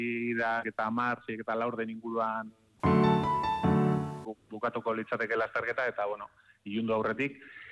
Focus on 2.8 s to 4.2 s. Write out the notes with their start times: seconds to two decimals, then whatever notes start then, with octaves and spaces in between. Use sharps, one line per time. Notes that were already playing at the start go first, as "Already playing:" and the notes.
2.83 F#2 D3 A3 C6
3.03 A5
3.24 B5
3.43 A5
3.63 F#2 D3 A3